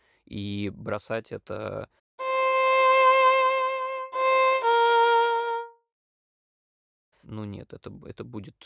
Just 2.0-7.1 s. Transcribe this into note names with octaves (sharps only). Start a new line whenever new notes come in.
C5
C5
A#4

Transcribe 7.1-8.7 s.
ну нет, это, это будет